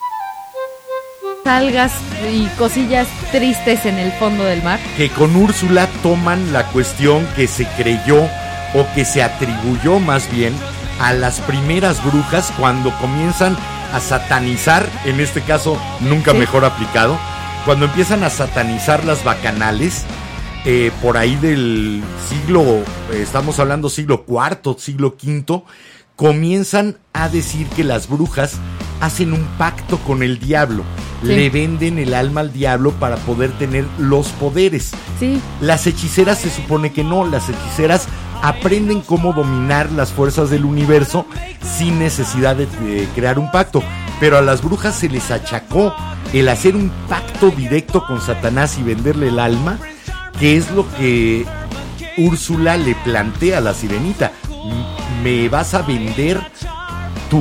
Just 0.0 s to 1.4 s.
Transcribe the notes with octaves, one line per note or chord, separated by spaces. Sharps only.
B5
A5
G5
C5
C5
G4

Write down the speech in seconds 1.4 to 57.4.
algas y cosillas tristes en el fondo del mar. que con Úrsula toman la cuestión que se creyó o que se atribuyó más bien a las primeras brujas cuando comienzan a satanizar, en este caso nunca Sí. mejor aplicado, cuando empiezan a satanizar las bacanales, eh, por ahí del siglo, eh, estamos hablando siglo IV, siglo V, comienzan a decir que las brujas hacen un pacto con el diablo, Sí. le venden el alma al diablo para poder tener los poderes. Sí, Las hechiceras se supone que no, las hechiceras aprenden cómo dominar las fuerzas del universo sin necesidad de, de crear un pacto. Pero a las brujas se les achacó el hacer un pacto directo con Satanás y venderle el alma, que es lo que Úrsula le plantea a la sirenita. Me vas a vender tu,